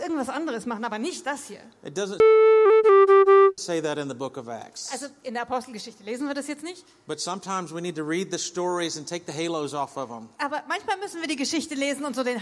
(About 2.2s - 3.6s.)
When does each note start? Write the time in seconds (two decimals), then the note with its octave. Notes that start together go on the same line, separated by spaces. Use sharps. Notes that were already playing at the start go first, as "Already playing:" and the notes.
Already playing: A4
2.65 G4
2.70 A4
2.84 A4
2.89 G4
3.08 G4
3.26 G4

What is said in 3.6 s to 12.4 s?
say that in the book of Acts. Also in der Apostelgeschichte lesen wir das jetzt nicht. But sometimes we need to read the stories and take the halos off of them. Aber manchmal müssen wir die Geschichte lesen und so den